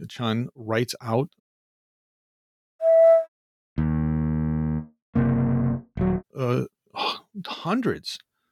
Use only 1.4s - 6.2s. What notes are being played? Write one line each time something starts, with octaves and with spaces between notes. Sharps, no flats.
E5
D#2
F#1 C#2 C3 A#3
D#1 F#3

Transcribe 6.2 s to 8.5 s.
uh, hundreds